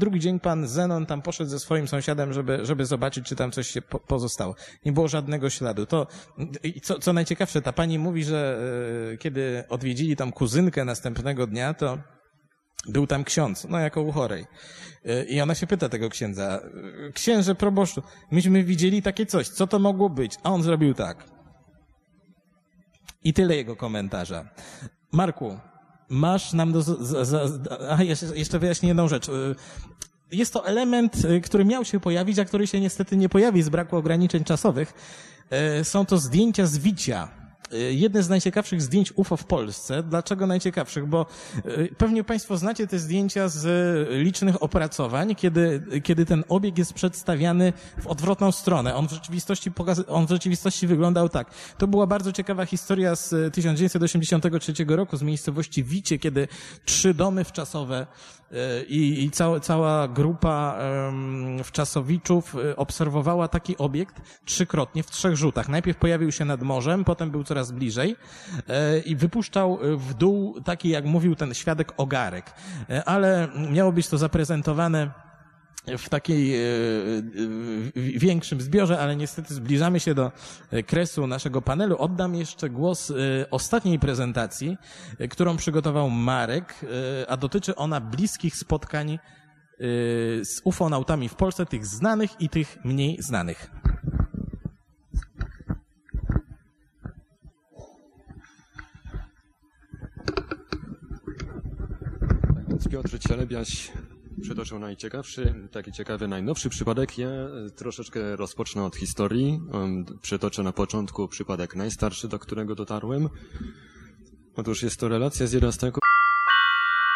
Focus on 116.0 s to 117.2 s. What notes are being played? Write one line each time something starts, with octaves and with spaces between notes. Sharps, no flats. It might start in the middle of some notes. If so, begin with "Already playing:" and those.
D6 F6 B6
C#6 F#6 G6 A#6 F#7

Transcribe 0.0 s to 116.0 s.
drugi dzień pan Zenon tam poszedł ze swoim sąsiadem, żeby, żeby zobaczyć, czy tam coś się po, pozostało. Nie było żadnego śladu. To, co, co najciekawsze, ta pani mówi, że e, kiedy odwiedzili tam kuzynkę następnego dnia, to był tam ksiądz, no jako u chorej. E, I ona się pyta tego księdza, e, księże proboszczu, myśmy widzieli takie coś, co to mogło być? A on zrobił tak. I tyle jego komentarza. Marku, masz nam do... Z, z, a, jeszcze, jeszcze wyjaśnię jedną rzecz. Y, jest to element, y, który miał się pojawić, a który się niestety nie pojawi z braku ograniczeń czasowych. Y, są to zdjęcia z Wicia jedne z najciekawszych zdjęć UFO w Polsce. Dlaczego najciekawszych? Bo y, pewnie Państwo znacie te zdjęcia z licznych opracowań, kiedy, kiedy ten obieg jest przedstawiany w odwrotną stronę. On w rzeczywistości pokaz, on w rzeczywistości wyglądał tak. To była bardzo ciekawa historia z 1983 roku z miejscowości Wicie, kiedy trzy domy wczasowe y, i, i cała, grupa wczasowiczów obserwowała taki obiekt trzykrotnie w trzech rzutach. Najpierw pojawił się nad morzem, potem był coraz bliżej e, i wypuszczał w dół taki, jak mówił ten świadek, ogarek. E, ale miało być to zaprezentowane w takiej e, większym zbiorze, ale niestety zbliżamy się do kresu naszego panelu. Oddam jeszcze głos ostatniej prezentacji, którą przygotował Marek, a dotyczy ona bliskich spotkań z ufonautami w Polsce, tych znanych i tych mniej znanych. Piotr Cielebiaś przytoczył najciekawszy, taki ciekawy, najnowszy przypadek. Ja troszeczkę rozpocznę od historii. Przytoczę na początku przypadek najstarszy, do którego dotarłem. Otóż jest to relacja z 11